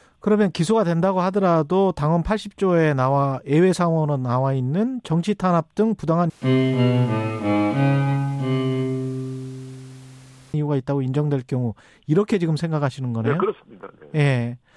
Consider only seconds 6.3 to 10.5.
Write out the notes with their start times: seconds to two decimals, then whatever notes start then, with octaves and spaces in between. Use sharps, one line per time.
6.43 C3
6.76 B2
7.09 A2
7.42 G#2
7.74 C#3
8.40 C3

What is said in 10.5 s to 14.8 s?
이유가 있다고 인정될 경우 이렇게 지금 생각하시는 거네요. 네, 그렇습니다. 네. 예.